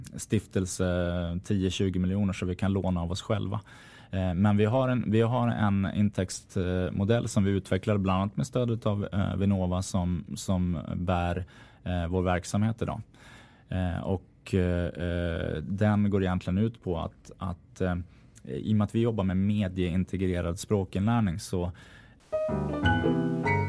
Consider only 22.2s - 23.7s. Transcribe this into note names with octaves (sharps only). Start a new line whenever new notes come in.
D#5
D2 G3
D4 D5
G#1 E2 G#5 F#6 F#7
C3 E3 B3
G1 G#3 A#5 B6 C#7